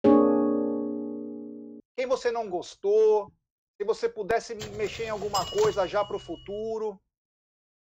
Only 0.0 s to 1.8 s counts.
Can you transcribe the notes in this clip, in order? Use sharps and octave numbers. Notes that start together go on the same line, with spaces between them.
A#3 C4 D4 G#4 C#5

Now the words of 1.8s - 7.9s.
Quem você não gostou, se você pudesse mexer em alguma coisa já para o futuro.